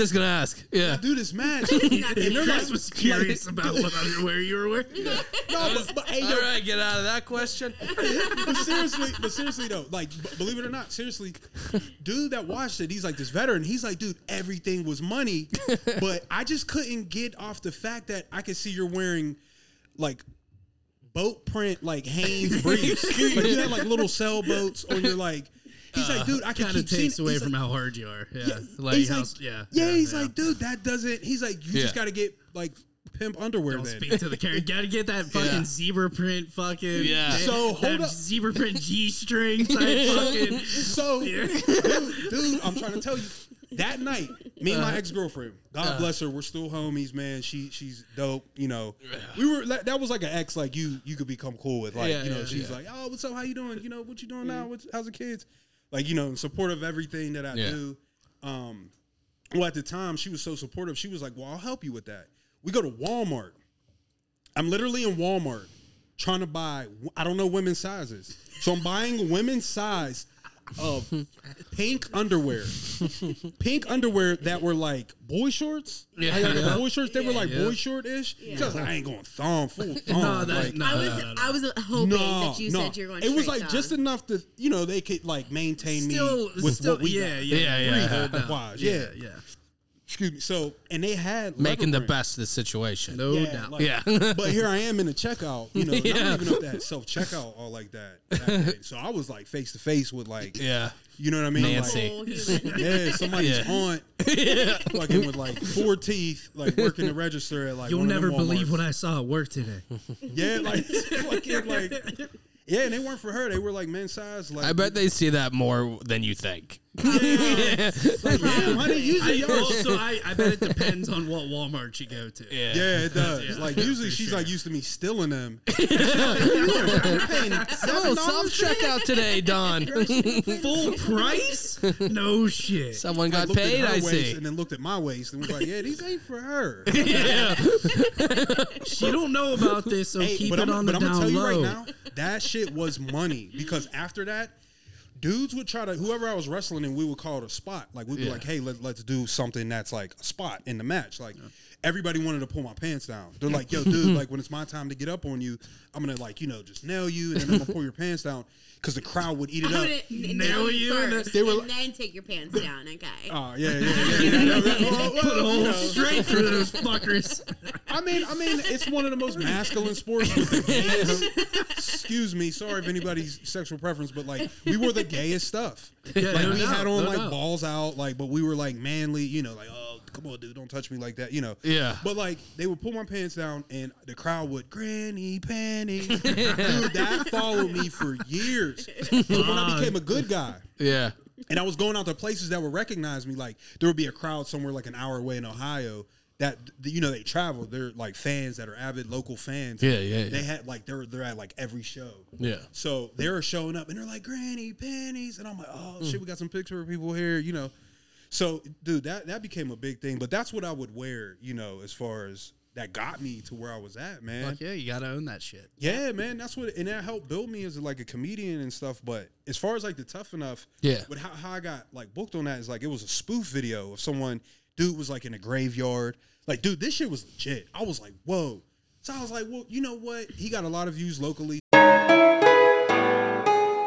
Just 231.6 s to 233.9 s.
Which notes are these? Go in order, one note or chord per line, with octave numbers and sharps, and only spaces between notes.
G#3 D#4 C#5 A#5
E4
G#4 B4
A2 G3 B3
G#4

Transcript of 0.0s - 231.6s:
just gonna ask. Yeah. I do this match, and they're Chris like, was curious about what underwear you were wearing. no, but, but hey, yo, All right, get out of that question. but seriously, but seriously though, like b- believe it or not, seriously, dude that watched it, he's like this veteran. He's like, dude, everything was money, but I just couldn't get off the fact that I could see you're wearing like boat print like Hanes briefs. you had like little sailboats on your like. He's like, uh, dude, I can Kind of takes away from like, how hard you are. Yeah, yeah, like he's how, like, yeah, yeah, He's like, dude, that doesn't. He's like, you just got to get like pimp underwear. Don't then. speak to the character. Gotta get that fucking Yeah. zebra print fucking Yeah. that- So, hold that up. zebra print G string type fucking So, Yeah. dude, dude, I'm trying to tell you. That night, me and Uh-huh. my ex girlfriend, God bless her, we're still homies, man. She she's dope, you know. We were that, that was like an ex like you you could become cool with, like Yeah, you know. yeah, she's yeah. like, oh, what's up? How you doing? You know, what you doing now? What's how's the kids? Like you know, in support of everything that I Yeah. do. Um, well, at the time, she was so supportive. She was like, well, I'll help you with that. We go to Walmart. I'm literally in Walmart trying to buy. I don't know women's sizes, so I'm buying women's size of pink underwear, pink underwear that were like boy shorts. Yeah. How you Yeah. boy shorts. They were like Yeah. boy short ish. Just I ain't going thong full thong. No, that- like, no. I was no, no. I was hoping that you said you were going. It was like down. just enough to you know they could like maintain still, me with still what we yeah, got. yeah, Yeah, yeah. Hold yeah, yeah. yeah, Excuse me. So and they had Making the leather best of the situation. no Yeah, doubt. like- Yeah. but here I am in the checkout. You know, Yeah. not even up that self checkout all like that. back. So I was like face to face with like, Yeah. you know what I mean? Nancy. Oh, like, human. yeah, somebody's Yeah. aunt, fucking with like four teeth, like working the register at like. You'll one of never believe what I saw at work today. Yeah, like fucking like. Yeah, and they weren't for her. They were like men's size. Like I bet they see that more than you think. Like, yeah, honey, usually I, y'all. also, I, I bet it depends on what Walmart you go to. Yeah. Yeah, it does. Yeah. Like usually she's sure. like used to me stealing them. Oh, self checkout today, Don. Full price? No shit. Someone got looked at paid, I waist see. and then looked at my waist and was like, "Yeah, these ain't for her." Yeah. She don't know about this, so Hey, keep but it I'm, on but the I'm gonna down tell you low. right now, that shit was money because after that, dudes would try to whoever I was wrestling and we would call it a spot. Like we'd be Yeah. like, "Hey, let, let's do something that's like a spot in the match." Like everybody wanted to pull my pants down. They're like, "Yo, dude, like when it's my time to get up on you, I'm gonna like you know just nail you and then I'm gonna pull your pants down because the crowd would eat it I up." Nail nail you you first, They were and then take your pants down. Okay. Oh yeah, yeah, yeah. yeah, yeah. Well, well, Put a you hole know. straight through those fuckers. I mean, I mean, it's one of the most masculine sports with the gayest. Excuse me, sorry if anybody's sexual preference, but like we wore the gayest stuff. Yeah, like no we doubt, had on no like doubt. balls out, like, but we were like manly, you know, like oh come on, dude, don't touch me like that, you know. Yeah. But like they would pull my pants down, and the crowd would granny panties. dude, that followed me for years. But when I became a good guy. Yeah. And I was going out to places that would recognize me. Like there would be a crowd somewhere like an hour away in Ohio that you know they travel. They're like fans that are avid local fans. Yeah, yeah, yeah. They had like they're they're at like every show. Yeah. So they're showing up and they're like granny panties, and I'm like, oh Mm. shit, we got some picture of people here, you know. So dude, that that became a big thing. But that's what I would wear, you know, as far as that got me to where I was at, man. Fuck yeah, you gotta own that shit. Yeah, man, that's what, and that helped build me as like a comedian and stuff. But as far as like the tough enough, Yeah. But how, how I got like booked on that is like it was a spoof video of someone, dude was like in a graveyard. Like, dude, this shit was legit. I was like, whoa. So I was like, well, you know what? He got a lot of views locally,